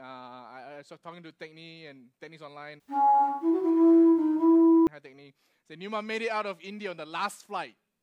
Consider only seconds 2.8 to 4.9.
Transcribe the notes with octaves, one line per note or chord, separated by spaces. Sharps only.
C#4
E4
F#4
E4
E4
D#4
E4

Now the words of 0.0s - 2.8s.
Uh, I, I was talking to Techni and Techni's online.